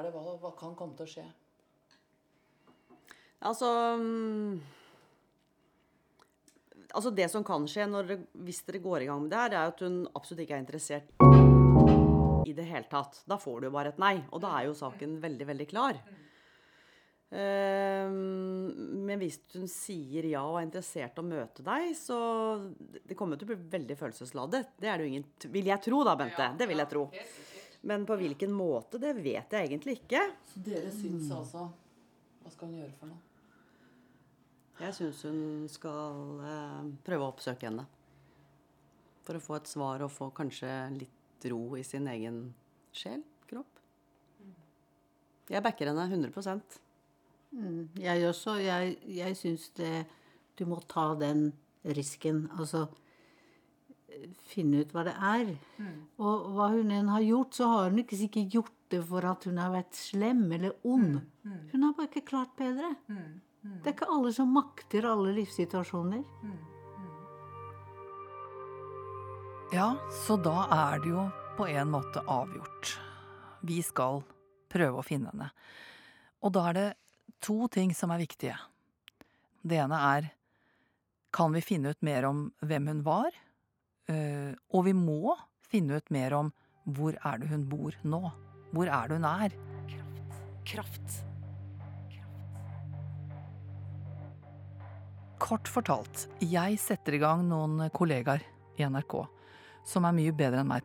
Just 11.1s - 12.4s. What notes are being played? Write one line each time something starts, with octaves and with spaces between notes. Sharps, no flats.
C#2 C#3 F#3 B3 C#6
D#2 D#3 G#3